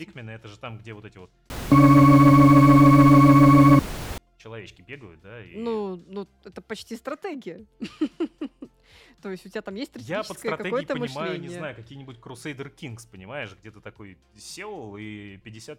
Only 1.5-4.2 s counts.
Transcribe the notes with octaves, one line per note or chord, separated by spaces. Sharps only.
C#3 C#4 D4 C#6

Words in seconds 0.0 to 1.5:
Пикмены это же там, где вот эти вот